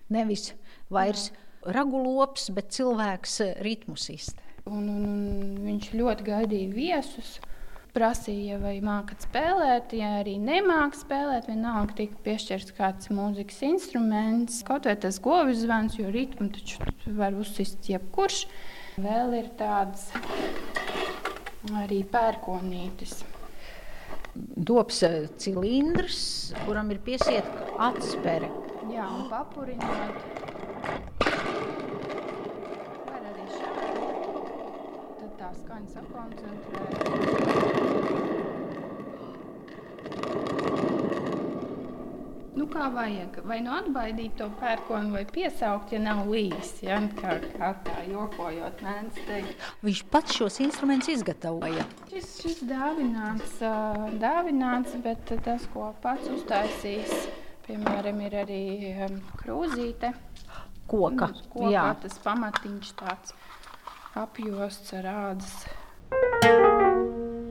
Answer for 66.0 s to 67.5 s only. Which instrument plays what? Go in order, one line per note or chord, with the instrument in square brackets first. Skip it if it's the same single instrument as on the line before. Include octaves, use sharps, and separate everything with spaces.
[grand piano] C5
B4
A#4
[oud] A#3 [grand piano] A4
[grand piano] G4
G#4
G4
F#4